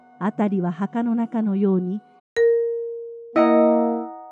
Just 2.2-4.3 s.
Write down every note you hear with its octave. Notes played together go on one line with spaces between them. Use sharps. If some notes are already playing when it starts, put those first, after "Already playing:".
A#4
A#3 E4 D#5 F#5 A#5